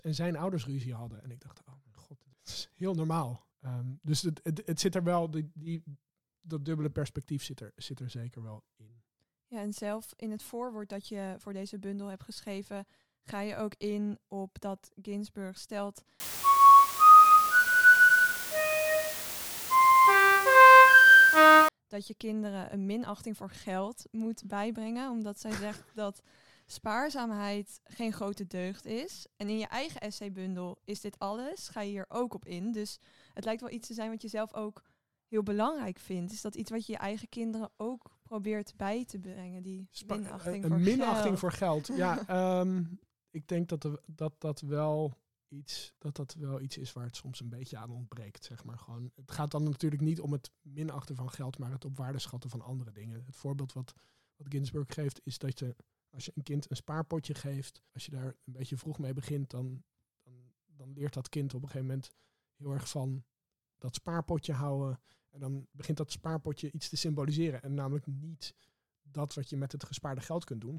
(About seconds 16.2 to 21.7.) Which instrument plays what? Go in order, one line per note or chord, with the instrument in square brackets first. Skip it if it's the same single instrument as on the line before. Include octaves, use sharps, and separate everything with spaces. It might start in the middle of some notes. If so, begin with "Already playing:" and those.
[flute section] C#6
D#6
F#6
D#5
[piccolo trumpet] C6
G4
C5
G6
D#4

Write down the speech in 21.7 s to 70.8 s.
dat je kinderen een minachting voor geld moet bijbrengen, omdat zij zegt dat spaarzaamheid geen grote deugd is. En in je eigen essaybundel is dit alles, ga je hier ook op in. Dus het lijkt wel iets te zijn wat je zelf ook heel belangrijk vindt. Is dat iets wat je je eigen kinderen ook probeert bij te brengen, die Spa- minachting een voor minachting geld? voor geld. Ja, ehm, ik denk dat, dat dat wel iets dat dat wel iets is waar het soms een beetje aan ontbreekt, zeg maar. Gewoon, het gaat dan natuurlijk niet om het minachten van geld, maar het op waarde schatten van andere dingen. Het voorbeeld wat, wat Ginsburg geeft is dat je als je een kind een spaarpotje geeft, als je daar een beetje vroeg mee begint, dan, dan, dan leert dat kind op een gegeven moment heel erg van dat spaarpotje houden. En dan begint dat spaarpotje iets te symboliseren. En namelijk niet dat wat je met het gespaarde geld kunt doen.